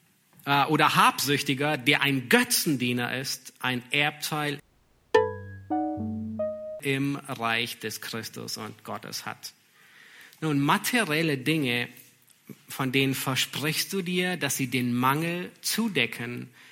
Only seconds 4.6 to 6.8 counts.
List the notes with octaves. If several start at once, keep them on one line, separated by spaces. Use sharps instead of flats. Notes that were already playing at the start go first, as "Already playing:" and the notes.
G2 A4 B4 B5 G#6
D#4 D5 F#5
G2 A3
D#5